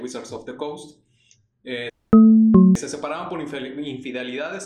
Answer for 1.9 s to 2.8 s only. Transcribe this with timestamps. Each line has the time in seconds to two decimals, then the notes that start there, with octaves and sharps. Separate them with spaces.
2.13 A3
2.54 F#3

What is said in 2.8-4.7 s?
se separaban por infidelidades